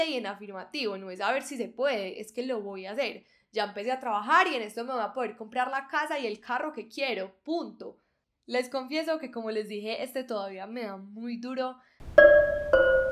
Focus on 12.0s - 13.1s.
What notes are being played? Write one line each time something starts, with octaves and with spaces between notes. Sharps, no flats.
D5
C5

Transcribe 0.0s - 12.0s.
y en afirmativo, no es a ver si se puede, es que lo voy a hacer. Ya empecé a trabajar y en esto me voy a poder comprar la casa y el carro que quiero, punto. Les confieso que como les dije, este todavía me da muy duro.